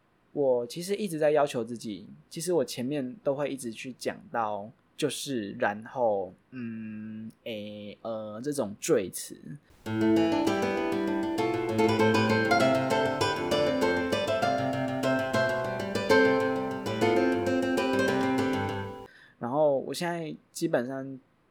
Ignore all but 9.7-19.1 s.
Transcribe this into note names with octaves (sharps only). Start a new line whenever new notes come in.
A2
A3
E3
D4
G3 E4 G4
B3
D4
G3
D4
D4
B2 F4 A4
B2
A2
F4 A4
A2 G4 B4
A2 A4 C5
A2 G4 B4
G3 A4 C5
C3
F5
C3 C5 E5
C3
D3 A4 C5
D3
D3 G4 B4
F2
D3 B4 D5
C4
F2 A4 C5
C4
G3 B4 D5
G3 C5 E5
C3 D5 F5
C3
C3
C3
C3 C5 E5
C3
B2 C5 E5
B2
G3
G3
G3 B4 D5
C4 A4 C5
C3
C3
G3
G3
A2 G4 B4
B3 F4 A4
C4
G2
C4
C4
C4 G4 B4
G3
C5
C3 G4 B4
C4
D3 G4 B4
G2
G2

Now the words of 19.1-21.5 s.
然后我现在基本上